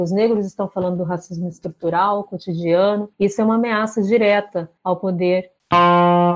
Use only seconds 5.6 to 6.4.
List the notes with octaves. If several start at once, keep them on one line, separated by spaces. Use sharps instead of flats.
F3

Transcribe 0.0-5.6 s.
os negros estão falando do racismo estrutural, cotidiano, isso é uma ameaça direta ao poder